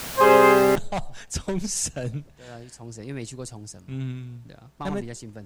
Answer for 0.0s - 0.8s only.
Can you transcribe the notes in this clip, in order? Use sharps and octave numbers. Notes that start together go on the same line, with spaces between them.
C3 G3 G#4 C5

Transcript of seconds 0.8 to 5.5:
哦，冲绳，对啊，去冲绳，因为没去过冲绳嘛，嗯，对啊，爸妈比较兴奋。